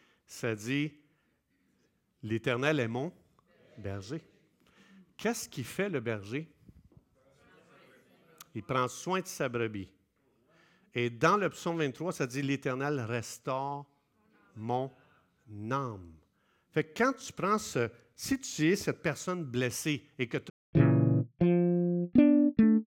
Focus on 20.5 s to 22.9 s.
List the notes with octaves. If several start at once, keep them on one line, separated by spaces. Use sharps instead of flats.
A#2 C#3 E3
F3
B3 D4
A3 D4